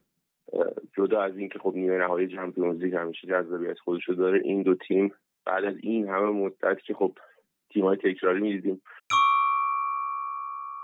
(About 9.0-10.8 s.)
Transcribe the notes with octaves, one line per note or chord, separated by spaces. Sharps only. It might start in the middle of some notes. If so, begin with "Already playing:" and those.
C#6 D6 E6 D7